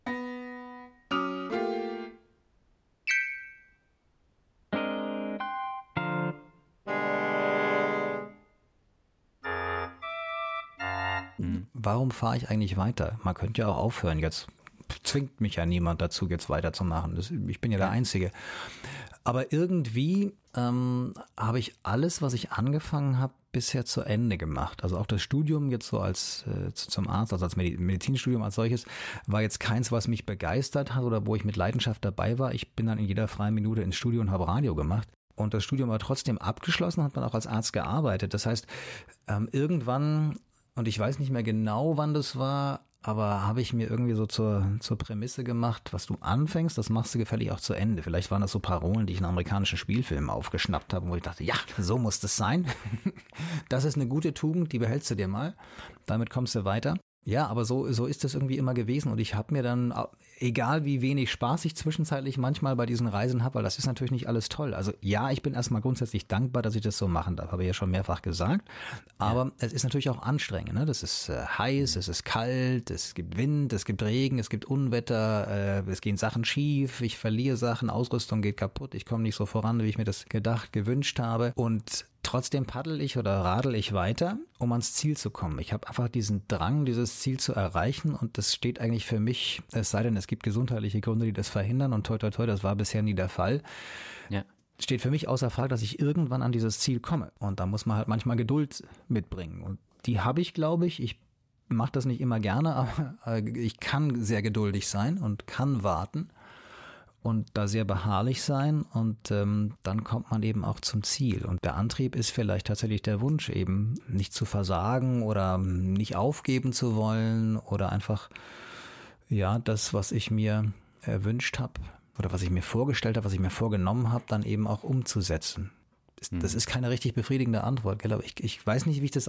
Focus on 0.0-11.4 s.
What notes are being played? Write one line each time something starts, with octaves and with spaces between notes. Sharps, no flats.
B3 A#6
F#3 C#4 D6 D#6 F6 F7
A3 A#3 F4 G4
G6 B6 C#7 D7 E7
G#3 C4 D4 A#4 D#5
G5 C6 F#6
D3 F3 C5 F5 A#5
B2 D3 G3 G#3
F2 G#4 A#4 A6
E5 D6
F#2 F5 A5 A#5 F6 A#6